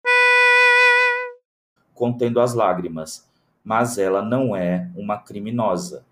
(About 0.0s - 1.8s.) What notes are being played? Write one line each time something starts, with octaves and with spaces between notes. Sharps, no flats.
B4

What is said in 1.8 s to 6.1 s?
contendo as lágrimas. Mas ela não é uma criminosa.